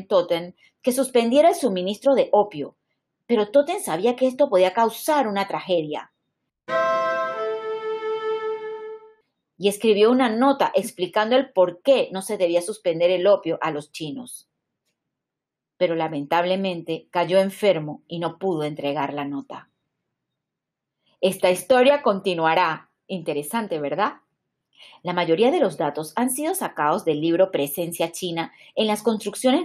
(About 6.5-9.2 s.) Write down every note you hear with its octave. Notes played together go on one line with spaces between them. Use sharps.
C5 E5
A4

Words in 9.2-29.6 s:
y escribió una nota explicando el por qué no se debía suspender el opio a los chinos. Pero lamentablemente cayó enfermo y no pudo entregar la nota. Esta historia continuará. Interesante, ¿verdad? La mayoría de los datos han sido sacados del libro Presencia China en las construcciones